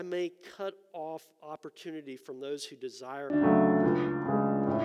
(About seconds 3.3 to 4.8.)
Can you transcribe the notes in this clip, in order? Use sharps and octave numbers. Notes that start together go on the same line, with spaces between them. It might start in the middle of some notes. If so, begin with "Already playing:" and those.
Already playing: D2 D4
C#3 F#3 A3
C#2
C#3 G#3
A2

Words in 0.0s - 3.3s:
may cut off opportunity from those who desire